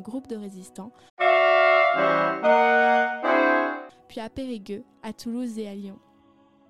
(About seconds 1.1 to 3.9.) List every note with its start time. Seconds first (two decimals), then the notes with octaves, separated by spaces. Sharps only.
1.20 F#4 D5 E5 F5
1.97 E3 G3 C#4 E4 F#4 C5
2.43 A#3 D#5 F#5
3.24 C4 D4 E4 F#4 G#4 C5